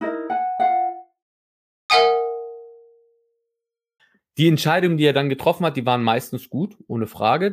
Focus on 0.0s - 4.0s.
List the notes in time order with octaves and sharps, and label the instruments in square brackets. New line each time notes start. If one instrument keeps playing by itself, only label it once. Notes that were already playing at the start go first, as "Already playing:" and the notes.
[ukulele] D#4 E4 A#4 D#5
F#5 G#5
F4 F5 F#5
[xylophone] A#4 E5 F#5 G#5 D#6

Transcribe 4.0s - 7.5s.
Die Entscheidungen, die er dann getroffen hat, die waren meistens gut, ohne Frage.